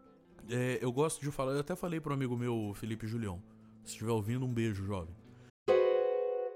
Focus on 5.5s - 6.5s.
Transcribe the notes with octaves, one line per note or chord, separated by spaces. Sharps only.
F#4 G#4 B4 C5 D#5 F#5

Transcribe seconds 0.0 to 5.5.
é, eu gosto de falar, eu até falei pro amigo meu, Felipe Julião. Se estiver ouvindo, um beijo, jovem.